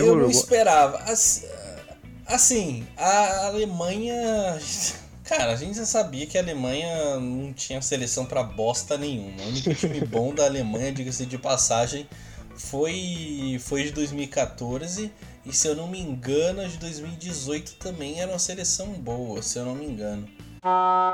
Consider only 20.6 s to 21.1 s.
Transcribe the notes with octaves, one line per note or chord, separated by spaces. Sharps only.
F#3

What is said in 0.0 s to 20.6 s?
eu o não Uruguai... esperava. As- Assim, a Alemanha. Cara, a gente já sabia que a Alemanha não tinha seleção pra bosta nenhuma. O único time bom da Alemanha, diga-se de passagem, foi, foi de 2014. E se eu não me engano, a de 2018 também era uma seleção boa, se eu não me engano.